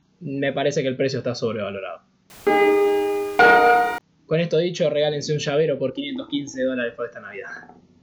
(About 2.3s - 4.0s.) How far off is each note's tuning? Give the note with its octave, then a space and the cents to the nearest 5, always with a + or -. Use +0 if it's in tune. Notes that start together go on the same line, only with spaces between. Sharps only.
D#4 +0 G#4 -40
A#4 +15 D#5 +0 F#5 -45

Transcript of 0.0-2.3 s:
me parece que el precio está sobrevalorado.